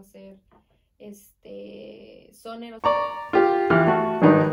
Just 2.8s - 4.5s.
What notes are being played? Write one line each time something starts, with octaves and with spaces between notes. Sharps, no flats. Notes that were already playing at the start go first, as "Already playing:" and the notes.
D5 A#5 C#6
F4 G4
E3 F4 G4 F6
A3 F#4
G#1 G2 D#3 D#4 B4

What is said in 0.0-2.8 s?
a hacer este Soner, o